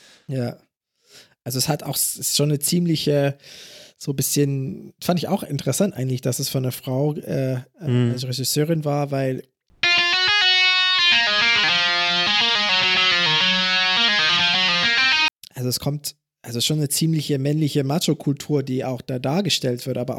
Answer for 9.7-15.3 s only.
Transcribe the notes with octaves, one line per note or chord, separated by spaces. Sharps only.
F4
F4
F#4
G#4
F#4
F4
A#3
G#3
A#3
G#3
D#3
F3
G#3
A#3
G#3
F#3
F#3
F#3
F3
D#3
F#3
A#3
G#3
D#3
F3
F3
F#3
F3
A#3
C4
D#4